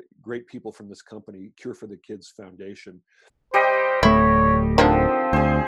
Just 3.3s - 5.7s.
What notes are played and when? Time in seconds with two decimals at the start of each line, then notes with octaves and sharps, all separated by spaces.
3.54 G3 G4 C5 D#5
4.03 D1 A3 E4 C#5
4.78 D3 D#3 F3 C4 D4
5.33 D2 G#4 C5